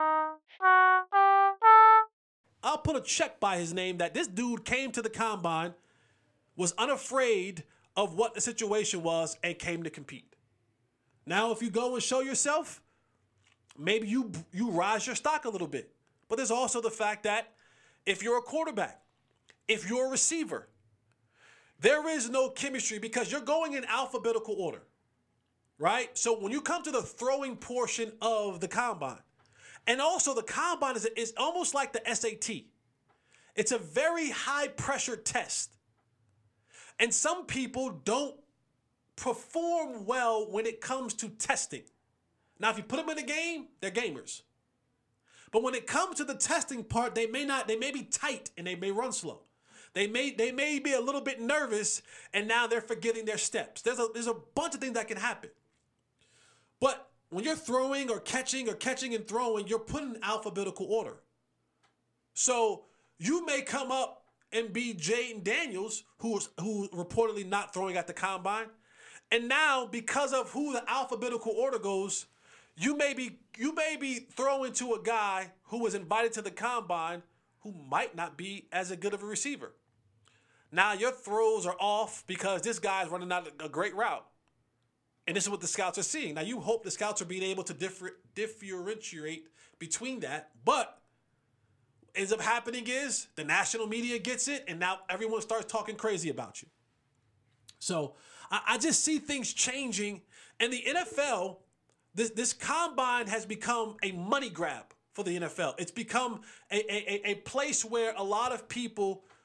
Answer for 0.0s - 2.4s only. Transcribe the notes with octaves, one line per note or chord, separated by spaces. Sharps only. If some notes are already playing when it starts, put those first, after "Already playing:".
Already playing: D#4
F#4
G4
A4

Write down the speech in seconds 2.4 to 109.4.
I'll put a check by his name that this dude came to the combine, was unafraid of what the situation was, and came to compete. Now, if you go and show yourself, maybe you you rise your stock a little bit. But there's also the fact that if you're a quarterback, if you're a receiver, there is no chemistry because you're going in alphabetical order, right? So when you come to the throwing portion of the combine, and also the combine is, is almost like the SAT. It's a very high pressure test. And some people don't perform well when it comes to testing. Now, if you put them in a game, they're gamers. But when it comes to the testing part, they may not, they may be tight and they may run slow. They may they may be a little bit nervous and now they're forgetting their steps. There's a there's a bunch of things that can happen. But when you're throwing or catching or catching and throwing, you're put in alphabetical order. So you may come up and be Jayden Daniels, who's who reportedly not throwing at the combine. And now, because of who the alphabetical order goes, you may be you may be throwing to a guy who was invited to the combine who might not be as a good of a receiver. Now your throws are off because this guy's running out a great route. And this is what the scouts are seeing. Now you hope the scouts are being able to differ, differentiate between that, but ends up happening is the national media gets it, and now everyone starts talking crazy about you. So I, I just see things changing, and the NFL, this this combine has become a money grab for the NFL. It's become a a, a place where a lot of people